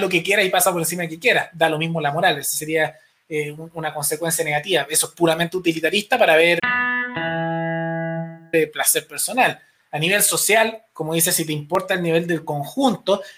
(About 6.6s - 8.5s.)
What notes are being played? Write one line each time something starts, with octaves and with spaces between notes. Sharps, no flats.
B3
E3